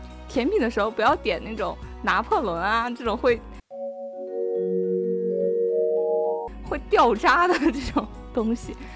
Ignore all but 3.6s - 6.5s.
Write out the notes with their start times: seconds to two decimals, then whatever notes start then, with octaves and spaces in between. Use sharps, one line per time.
3.71 A#3 C#5 F#5
4.13 C#4 F#4
4.27 F#4 A#4
4.55 F#3 F#4 A#4
4.83 F#4
4.98 A#3 F#4
5.04 A#4
5.12 G#4
5.30 C#5
5.40 G#3 F#4 A#4
5.68 A#4 D#5
5.82 D#4 F#4
5.90 F#5
5.96 D#5 G#5
6.24 G#3 F#5 A#5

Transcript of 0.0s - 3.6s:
甜品的时候不要点那种拿破仑啊，这种会